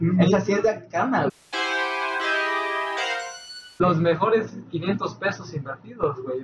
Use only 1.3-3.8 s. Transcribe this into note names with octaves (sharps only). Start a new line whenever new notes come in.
E4 G4 C5 F#5 G#5
E4 G4 G#4 D#5
A#4 C5 F5 F#5
F#6